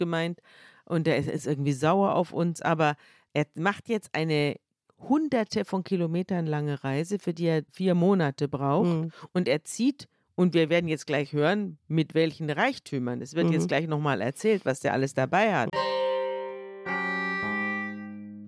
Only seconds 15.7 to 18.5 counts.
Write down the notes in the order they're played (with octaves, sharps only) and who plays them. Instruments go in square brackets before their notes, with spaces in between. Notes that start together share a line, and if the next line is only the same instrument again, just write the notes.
[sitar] G3 C5 [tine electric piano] A#5
[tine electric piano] F#3 C#4 [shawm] G4
[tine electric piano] G#2